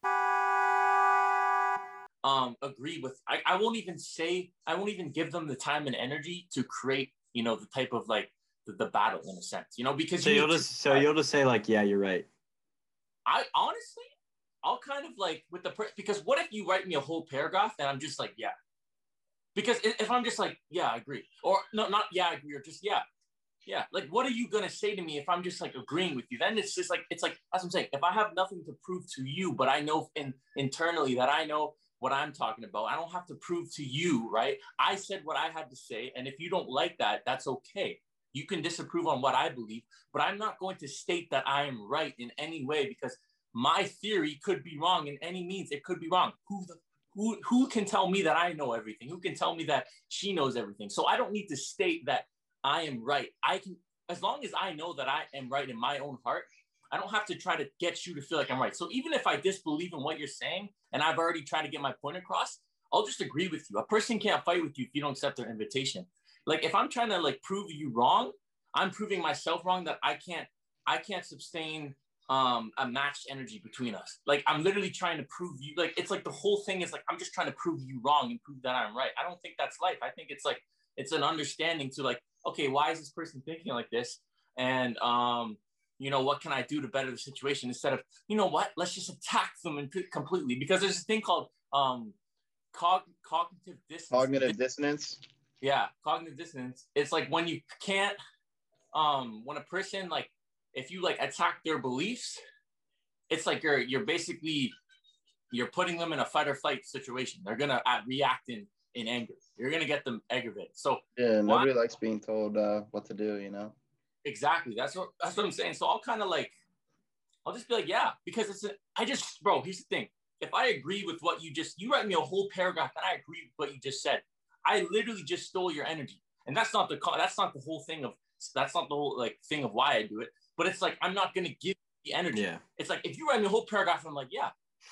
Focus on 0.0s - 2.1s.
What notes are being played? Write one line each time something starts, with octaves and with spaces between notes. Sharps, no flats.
G4 F#5 G#5 B5